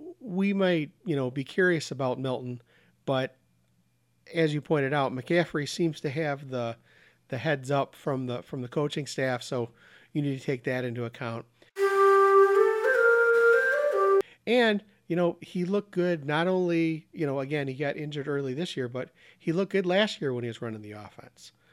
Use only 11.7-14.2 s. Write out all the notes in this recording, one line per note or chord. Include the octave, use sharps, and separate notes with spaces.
G4
A4
C5
A#4
A#4
C5
D5
G4